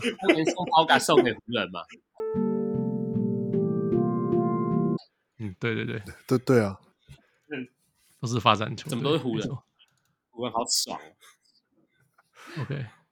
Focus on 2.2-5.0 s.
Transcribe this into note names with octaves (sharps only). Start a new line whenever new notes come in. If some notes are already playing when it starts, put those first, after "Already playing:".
Already playing: A4
D3 G3 A#3
C3 F3 A3
A#2 G3 A#3
E3 A3 G4
C3 G3 A#3 F4
E3 A3 F4
E3 G3 A#3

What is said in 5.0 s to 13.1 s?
嗯，对对对，对对啊，都是发展球队，怎么都是湖人？湖人好爽。OK，